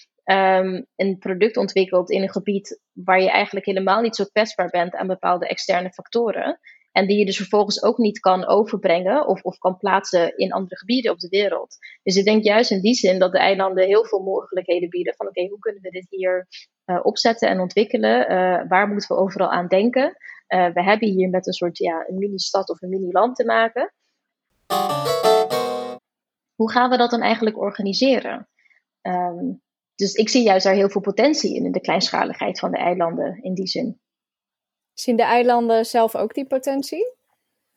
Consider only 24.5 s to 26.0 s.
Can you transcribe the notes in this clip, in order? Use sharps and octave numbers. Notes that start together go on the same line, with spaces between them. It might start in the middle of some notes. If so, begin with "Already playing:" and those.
G3 F4 F#4 G#4 D#6
C#3 D4
A#4 B4 C#5 E5 B5
F#3 A3 D#4 F#4 A4 E5
B2 G#3 A#4 C5 C#6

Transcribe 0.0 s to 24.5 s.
um, een product ontwikkelt in een gebied waar je eigenlijk helemaal niet zo kwetsbaar bent aan bepaalde externe factoren. En die je dus vervolgens ook niet kan overbrengen of, of kan plaatsen in andere gebieden op de wereld. Dus ik denk juist in die zin dat de eilanden heel veel mogelijkheden bieden. Van oké, hoe kunnen we dit hier uh, opzetten en ontwikkelen? Uh, waar moeten we overal aan denken? Uh, we hebben hier met een soort ja, een mini-stad of een mini-land te maken.